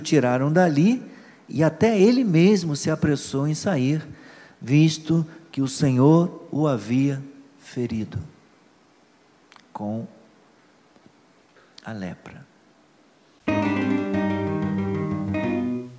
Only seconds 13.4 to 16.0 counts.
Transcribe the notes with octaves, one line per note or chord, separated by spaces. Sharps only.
G#2 D#4
G3 D4
C4
G3
D4
G3
G2 D#4
G3
D#3
G2
G3
D#3
G2
G2
D#4
B2 F4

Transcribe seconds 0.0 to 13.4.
tiraram dali, e até ele mesmo se apressou em sair, visto que o Senhor o havia ferido com a lepra.